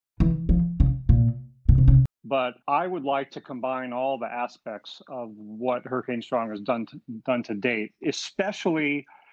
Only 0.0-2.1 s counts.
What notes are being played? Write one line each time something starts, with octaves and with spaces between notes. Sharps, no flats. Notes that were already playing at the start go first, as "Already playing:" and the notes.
E3
F3
C#3
A#2
B2
C3
C#3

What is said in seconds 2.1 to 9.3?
but I would like to combine all the aspects of what Hurricane Strong has done to, done to date, especially